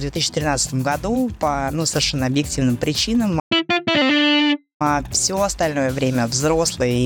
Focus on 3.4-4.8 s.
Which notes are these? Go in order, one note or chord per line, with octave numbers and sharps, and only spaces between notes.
E4
F4
E4
D4
C4
D4